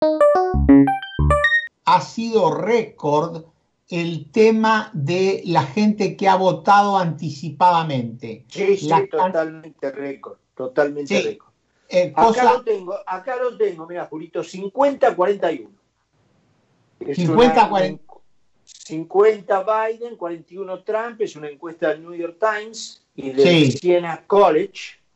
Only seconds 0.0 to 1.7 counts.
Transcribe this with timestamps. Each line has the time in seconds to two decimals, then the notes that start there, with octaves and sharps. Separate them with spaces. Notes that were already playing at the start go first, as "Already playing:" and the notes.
0.02 D#4
0.21 D5
0.35 F#4
0.54 C#2
0.69 C#3
0.87 G5
1.02 G6
1.19 D2
1.30 D5
1.44 A#6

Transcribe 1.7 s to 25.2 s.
ha sido récord el tema de la gente que ha votado anticipadamente. Sí, sí, totalmente récord, totalmente récord. Eh, acá lo tengo, acá lo tengo, mira, Julito, 50-41. 50-40. 50 Biden, 41 Trump, es una encuesta del New York Times y de Siena College,